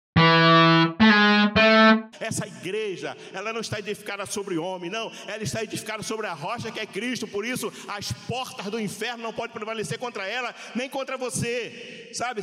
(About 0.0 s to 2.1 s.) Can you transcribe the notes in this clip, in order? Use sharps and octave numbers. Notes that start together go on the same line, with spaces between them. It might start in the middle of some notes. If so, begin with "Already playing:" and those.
E3
A3
G#3
A3